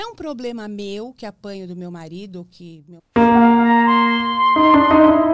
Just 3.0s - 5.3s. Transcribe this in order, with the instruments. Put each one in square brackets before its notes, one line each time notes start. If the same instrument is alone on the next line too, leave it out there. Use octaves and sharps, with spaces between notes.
[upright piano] A#3
[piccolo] F#5
F5
A#5
C6
[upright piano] D#4
D4
D#4
E4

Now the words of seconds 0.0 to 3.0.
um problema meu que apanho do meu marido, ou que meu